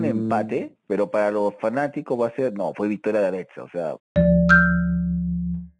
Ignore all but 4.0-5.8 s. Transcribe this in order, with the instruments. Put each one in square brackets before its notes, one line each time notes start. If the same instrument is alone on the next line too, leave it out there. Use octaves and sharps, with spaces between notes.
[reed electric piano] D2 F3 [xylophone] D5
[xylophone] E6 F6 G6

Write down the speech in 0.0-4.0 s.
empate, pero para los fanáticos va a ser, no, fue victoria de Alexa, o sea,